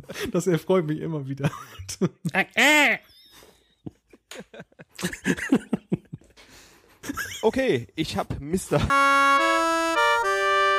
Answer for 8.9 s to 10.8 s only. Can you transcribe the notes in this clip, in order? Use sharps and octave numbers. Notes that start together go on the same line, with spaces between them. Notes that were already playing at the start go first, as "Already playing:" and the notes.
Already playing: C#4 C#5
E4
A#4 D5
G4 D5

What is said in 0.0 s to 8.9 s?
Das erfreut mich immer wieder. Okay, ich habe Mr.